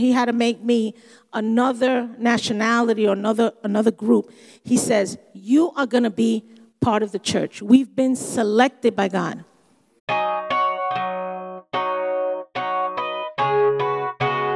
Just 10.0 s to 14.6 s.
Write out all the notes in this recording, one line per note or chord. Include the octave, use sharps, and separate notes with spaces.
F#3 D#4 D#5 G#5
C#5 F#5
F#3 D#4
F#3 D#4 C#5 F#5
F#3 D#4 C#5 F#5
B4 D#5
C#3 G#3 B3 D#4 G#4 C#5
F#4 B4
C#3 G#3 B3 D#4 F#4 B4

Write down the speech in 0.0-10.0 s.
He had to make me another nationality or another, another group. He says, You are going to be part of the church. We've been selected by God.